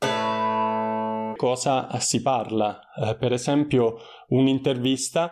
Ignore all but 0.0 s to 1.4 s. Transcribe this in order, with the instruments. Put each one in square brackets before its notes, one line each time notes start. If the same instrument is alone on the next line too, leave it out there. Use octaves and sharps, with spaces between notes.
[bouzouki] A2 A3 B4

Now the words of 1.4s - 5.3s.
cosa si parla. Eh, per esempio, un'intervista